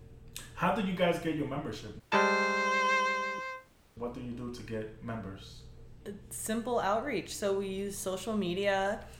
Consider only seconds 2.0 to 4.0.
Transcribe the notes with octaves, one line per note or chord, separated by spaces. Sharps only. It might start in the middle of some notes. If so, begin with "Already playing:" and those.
G3 G#3 C5 A5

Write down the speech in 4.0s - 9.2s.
What do you do to get members? simple outreach. So we use social media.